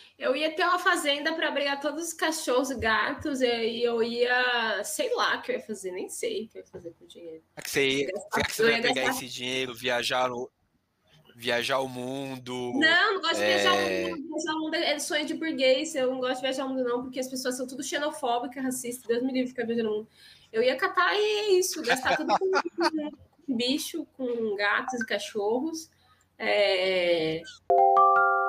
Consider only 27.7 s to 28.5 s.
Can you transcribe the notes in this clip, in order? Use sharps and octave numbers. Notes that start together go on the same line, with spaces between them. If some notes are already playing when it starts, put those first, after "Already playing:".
Already playing: G4 C5 F5
G5
D6
F6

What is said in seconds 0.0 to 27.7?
Eu ia ter uma fazenda para abrigar todos os cachorros e gatos, e eu ia, sei lá o que eu ia fazer, nem sei o que eu ia fazer com o dinheiro. Será que você ia, será que você ia pegar gastar... esse dinheiro, viajar no, viajar o mundo. Não, não gosto de viajar o é. mundo. Viajar o mundo é sonho de burguês. Eu não gosto de viajar o mundo, não, porque as pessoas são tudo xenofóbicas, racistas. Deus me livre ficar viajando o mundo. Eu ia catar e é isso, gastar tudo com, com bicho, com gatos e cachorros. É,